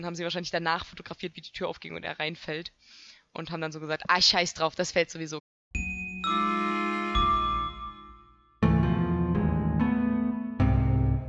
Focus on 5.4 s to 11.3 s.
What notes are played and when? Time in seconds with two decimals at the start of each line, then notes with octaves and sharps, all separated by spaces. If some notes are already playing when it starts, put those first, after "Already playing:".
5.75 F#3 D#7
6.24 G#3 D#4 F4 D6 E6
7.15 A#1 D#3 D6
8.63 C#2 G#2 E3 A3
8.83 E2 B2 F3
9.35 A1 D#2 G#3
9.80 A3 B3
10.60 C2 G#2 C3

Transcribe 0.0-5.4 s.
haben sie wahrscheinlich danach fotografiert, wie die Tür aufging und er reinfällt. Und haben dann so gesagt, ah, scheiß drauf, das fällt sowieso